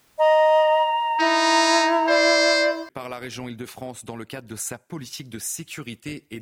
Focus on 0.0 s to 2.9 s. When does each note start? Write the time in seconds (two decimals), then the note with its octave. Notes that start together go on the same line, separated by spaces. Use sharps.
0.18 D#5 A#5
1.19 D#4 E4
2.08 C5 D5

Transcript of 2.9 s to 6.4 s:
par la région Île-de-France dans le cadre de sa politique de sécurité et